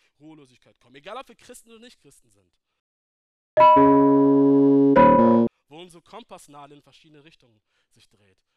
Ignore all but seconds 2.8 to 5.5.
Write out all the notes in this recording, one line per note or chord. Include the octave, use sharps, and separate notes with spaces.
D#5 B5
C#3
D#1 C5 C#5 B5
A#2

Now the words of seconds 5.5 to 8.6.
wo unsere Kompassnadel in verschiedene Richtungen sich dreht.